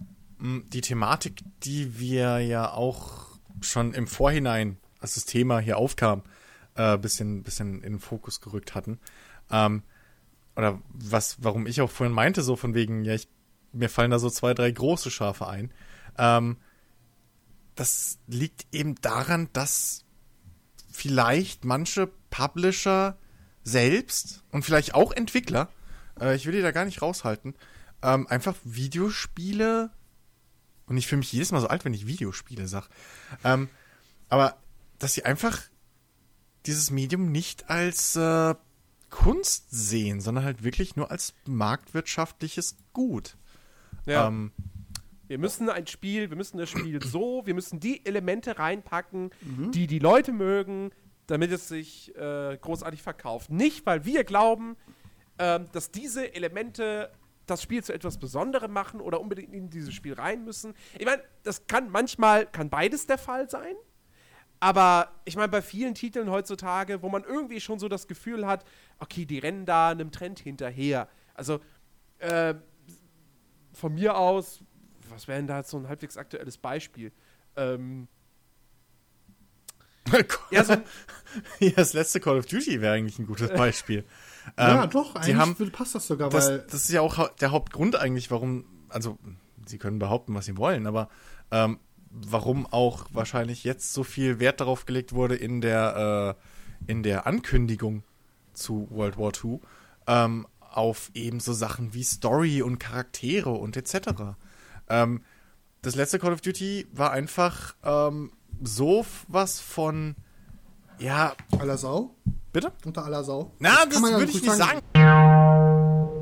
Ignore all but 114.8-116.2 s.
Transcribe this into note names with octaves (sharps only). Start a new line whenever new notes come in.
D#3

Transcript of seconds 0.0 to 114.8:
mh, die Thematik, die wir ja auch schon im Vorhinein, als das Thema hier aufkam, äh, bisschen, bisschen in den Fokus gerückt hatten. Ähm, oder was, warum ich auch vorhin meinte, so von wegen, ja, ich, mir fallen da so zwei, drei große Schafe ein. Ähm, das liegt eben daran, dass vielleicht manche Publisher selbst und vielleicht auch Entwickler, äh, ich will die da gar nicht raushalten, ähm, einfach Videospiele, und ich fühle mich jedes Mal so alt, wenn ich Videospiele sag, ähm, aber dass sie einfach dieses Medium nicht als äh, Kunst sehen, sondern halt wirklich nur als marktwirtschaftliches Gut. Ja. Ähm, Wir müssen ein Spiel, wir müssen das Spiel so, wir müssen die Elemente reinpacken, die die Leute mögen, damit es sich äh, großartig verkauft. Nicht, weil wir glauben, ähm, dass diese Elemente das Spiel zu etwas Besonderem machen oder unbedingt in dieses Spiel rein müssen. Ich meine, das kann manchmal, kann beides der Fall sein. Aber ich meine, bei vielen Titeln heutzutage, wo man irgendwie schon so das Gefühl hat, okay, die rennen da einem Trend hinterher. Also, äh, von mir aus, was wäre denn da jetzt so ein halbwegs aktuelles Beispiel? Ähm, ja, so ja, das letzte Call of Duty wäre eigentlich ein gutes Beispiel. ja, Ähm, doch, sie eigentlich haben, passt das sogar, das, weil das ist ja auch der Hauptgrund eigentlich, warum, also sie können behaupten, was sie wollen, aber ähm, warum auch wahrscheinlich jetzt so viel Wert darauf gelegt wurde in der, äh, in der Ankündigung zu World War II, ähm, auf eben so Sachen wie Story und Charaktere und etc. Ähm, das letzte Call of Duty war einfach ähm, so was von, ja, aller Sau, bitte? unter aller Sau. Na, das, ja würde ich nicht sagen.